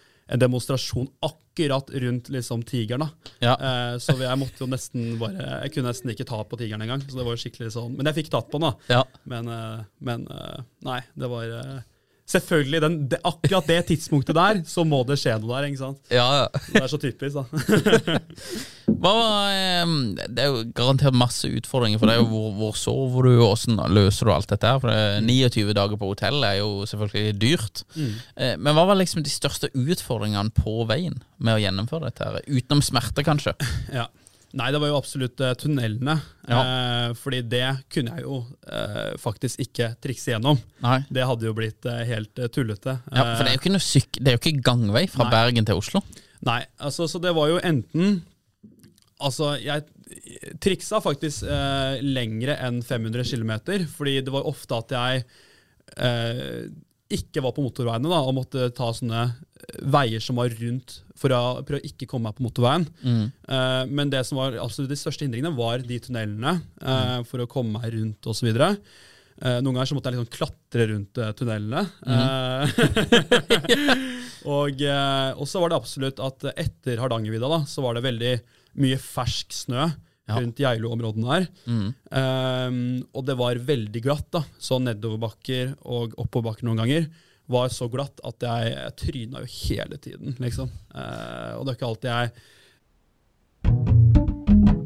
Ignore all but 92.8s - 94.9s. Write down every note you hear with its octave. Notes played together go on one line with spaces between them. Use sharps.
B2 D#3
F2 A#2
D4
D4
E1 G#3
C#3 E3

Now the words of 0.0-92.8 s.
en demonstrasjon akkurat rundt liksom Tigeren. ja. Eh, så jeg måtte jo nesten bare Jeg kunne nesten ikke ta på tigeren engang. Så det var jo skikkelig sånn Men jeg fikk tatt på den, da. ja. Men, eh, men eh, nei, det var eh, Selvfølgelig, den, det, akkurat det tidspunktet der, så må det skje noe der. ikke sant? ja, ja. Det er så typisk, da. Hva, eh, det er jo garantert masse utfordringer, for det er jo hvor, hvor sover du, og hvordan løser du alt dette her? For det er 29 dager på hotell er jo selvfølgelig dyrt. Mm. Men hva var liksom de største utfordringene på veien med å gjennomføre dette? her? Utenom smerte, kanskje? Ja. Nei, det var jo absolutt eh, tunnelene. Ja. Eh, fordi det kunne jeg jo eh, faktisk ikke trikse gjennom. Nei. Det hadde jo blitt eh, helt eh, tullete. Ja, For det er jo ikke syk Det er jo ikke gangvei fra Nei. Bergen til Oslo. Nei, altså, så det var jo enten Altså, jeg triksa faktisk eh, lengre enn 500 km, fordi det var ofte at jeg ikke var på motorveiene da, og måtte ta sånne veier som var rundt for å prøve å ikke komme meg på motorveien. Eh, men det som var absolutt de største hindringene, var de tunnelene eh, for å komme meg rundt osv. Uh, noen ganger så måtte jeg liksom klatre rundt eh, tunnelene. Eh, og, eh, og så var det absolutt at etter Hardangervidda da, så var det veldig mye fersk snø Ja. rundt Geilo-områdene der. Um, og det var veldig glatt, da. Så nedoverbakker og oppoverbakker noen ganger var så glatt at jeg, jeg tryna jo hele tiden, liksom. Uh, og det er ikke alltid jeg